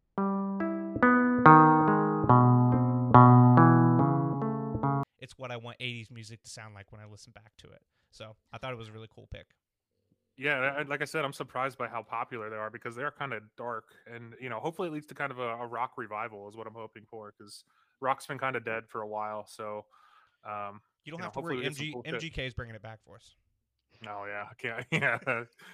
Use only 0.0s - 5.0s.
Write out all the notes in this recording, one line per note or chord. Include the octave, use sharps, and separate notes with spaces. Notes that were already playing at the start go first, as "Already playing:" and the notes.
G3
E4
B3
D#3
G#3
B2
C4
B2
E3
C#3
A3
C#3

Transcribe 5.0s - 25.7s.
it's what i want 80s music to sound like when i listen back to it. So i thought it was a really cool pick. Yeah like i said i'm surprised by how popular they are because they're kind of dark and you know hopefully it leads to kind of a, a rock revival is what i'm hoping for because rock's been kind of dead for a while. So um you don't you have know, to worry. MG, cool mgk is bringing it back for us. Oh yeah i can't yeah